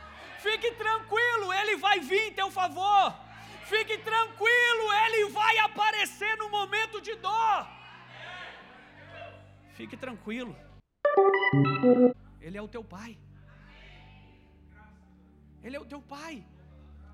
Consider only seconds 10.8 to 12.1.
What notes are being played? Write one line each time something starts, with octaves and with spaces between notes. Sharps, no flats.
D5
G4
B5
C#3
E6
B3
B3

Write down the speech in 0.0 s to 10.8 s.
Fique tranquilo, Ele vai vir em teu favor. Fique tranquilo, Ele vai aparecer no momento de dor. Fique tranquilo,